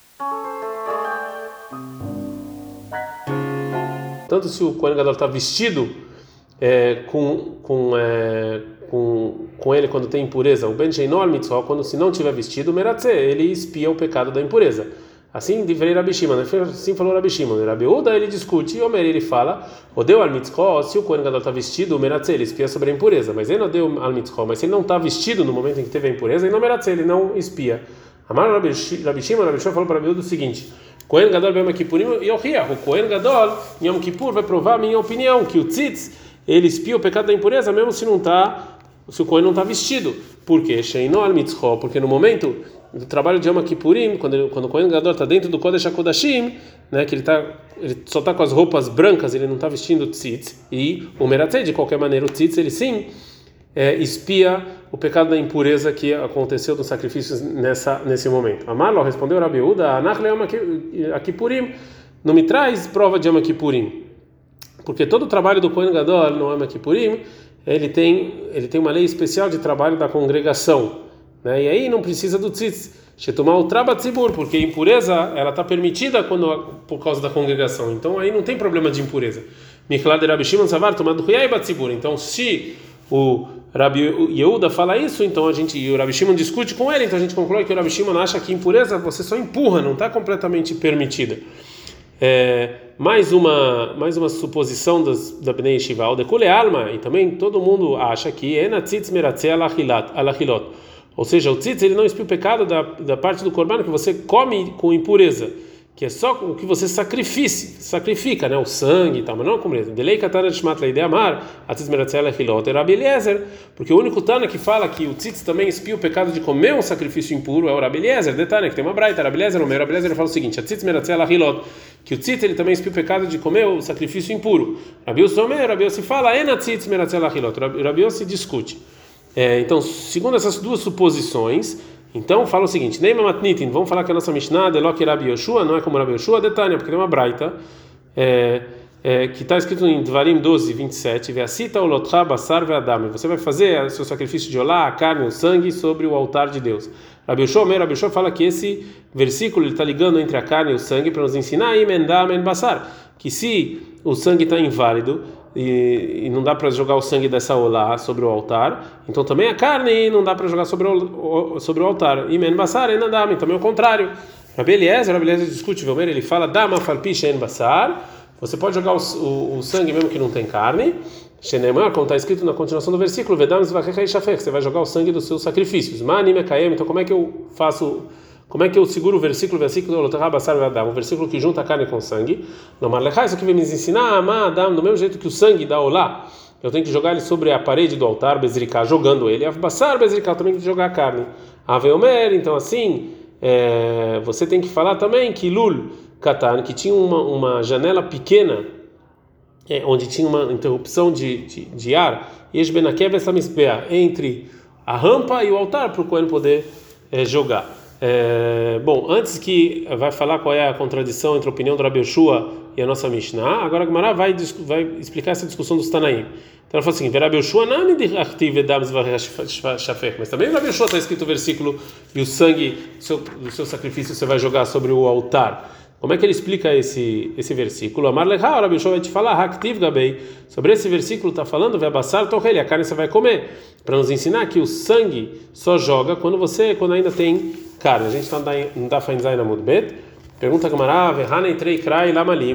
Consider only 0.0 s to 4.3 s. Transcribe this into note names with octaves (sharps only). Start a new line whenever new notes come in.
C#4
A4
C5
A3
G#3 A3 G#4 D5
G5
C3 D#6
G#1 D4
D#5 F#5 A#5 F#6 G#6 B6
C#3 A#3 D#4 F4 G#4 C5
F#4 C5 E5 F#5 A5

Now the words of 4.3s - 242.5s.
Tanto se o Kohen Gadol está vestido é, com, com, é, com, com ele quando tem impureza, o Ben Sheishno al Mitzchot, quando se não tiver vestido, Meratze, ele espia o pecado da impureza. Assim difere Rabi Shimon, assim falou Rabi Shimon. Rabi ele discute e Omer ele fala, Odeu al mitzvah, se o Kohen Gadol está vestido, o Meratze, ele espia sobre a impureza, mas ele não deu al mitzvah, mas se ele não está vestido no momento em que teve a impureza, ele não Meratze, ele não espia. Amar Rabi Shimon, Rabi Shimon falou para Rabi o seguinte, Kohen Gadol Yom Kippurim e o Kohen Gadol Yom Kippur vai provar a minha opinião, que o tzitz, ele espia o pecado da impureza mesmo se não está se o Kohen não está vestido. Por quê? Porque no momento do trabalho de Yom Kippurim, quando, ele, quando o Kohen Gadol está dentro do Kodesh HaKodashim, né, que ele, tá, ele só está com as roupas brancas, ele não está vestindo tzitz, e o Meratzei, de qualquer maneira, o tzitz, ele sim é, espia o pecado da impureza que aconteceu dos sacrifícios nessa, nesse momento. Amarlo respondeu Rabi Uda, Anach Yom Kippurim, não me traz prova de Yom Kippurim, porque todo o trabalho do Kohen Gadol no Yom Kippurim, ele tem, ele tem uma lei especial de trabalho da congregação, né? E aí não precisa do tzitz, shetumar o trabatzibur, porque impureza ela está permitida quando por causa da congregação. Então aí não tem problema de impureza. Mikhlad Rabi Shimon Savar tomando huyai batzibur. Então se o Rabi Yehuda fala isso, então a gente e o Rabi Shimon discute com ele, então a gente conclui que o Rabi Shimon acha que impureza você só empurra, não está completamente permitida. É, mais uma mais uma suposição das, da Bnei Yeshiva, o alma, e também todo mundo acha que enatzitz meratzeh alachilot ou seja, o tzitz ele não expia o pecado da, da parte do corban que você come com impureza, que é só o que você sacrifice, sacrifica, né, o sangue e tal, mas não com impureza. Delei katana shmat leide amar, atzitz meratzela hilot Rabi Eliezer, porque o único tana que fala que o tzitz também expia o pecado de comer um sacrifício impuro é o Rabi Eliezer, detalhe que tem uma braita, Rabi Eliezer, o meu Rabi Eliezer fala o seguinte, atzitz meratzela hilot, que o tzitz ele também expia o pecado de comer o sacrifício impuro. Rabi Yosomer, Rabi Yossi fala, ena tzitz meratzela hilot, Rabi Yossi discute. É, então, segundo essas duas suposições, então fala o seguinte: Neima Matnitin, vamos falar que a nossa Mishnah de Loki Rabi Yoshua não é como Rabi Yoshua, Detânia, porque tem uma braita é, é, que está escrito em Dvarim 12, 27, Veacita olotcha basar ve'adam. Você vai fazer seu sacrifício de olá, a carne, o sangue sobre o altar de Deus. Rabi Yoshua, meu Rabi Yoshua fala que esse versículo está ligando entre a carne e o sangue para nos ensinar, emendam en basar, que se o sangue está inválido, e, e não dá para jogar o sangue dessa olá sobre o altar, então também a carne não dá para jogar sobre o, sobre o altar. E men basar en adam, também o contrário. Rabi Eliezer, Rabi Eliezer discute, ver, ele fala dama falpicha en basar, você pode jogar o, o, o, sangue mesmo que não tem carne. Shenemar, como está escrito na continuação do versículo, Vedam você vai jogar o sangue dos seus sacrifícios. Mani então como é que eu faço como é que eu seguro o versículo, versículo o versículo que junta a carne com o sangue? Não, mas isso aqui vai me ensinar a Adam, do mesmo jeito que o sangue dá olá, eu tenho que jogar ele sobre a parede do altar, bezricar, jogando ele. Abassar, bezricar, também tem que jogar a carne. Aveomer, então assim, é, você tem que falar também que Lul, Katan, que tinha uma, uma janela pequena, é, onde tinha uma interrupção de, de, de ar, entre a rampa e o altar, para o Cohen poder é, jogar. É, bom, antes que vai falar qual é a contradição entre a opinião do Rabi Yoshua e a nossa Mishnah, agora a Gemara vai, vai explicar essa discussão dos Tanaim. Então ela fala assim: Rabi Yoshua não mas também Rabi Yoshua está escrito o versículo e o sangue seu, do seu sacrifício você vai jogar sobre o altar. Como é que ele explica esse esse versículo? Amar leha, Rabi Yoshua vai te falar, Haktiv gabei. Sobre esse versículo está falando, vai passar torrelha, a carne você vai comer, para nos ensinar que o sangue só joga quando você quando ainda tem carne. A gente está não dá fain zain amud bet. Pergunta Gamara, Verhana entrei krai lamali.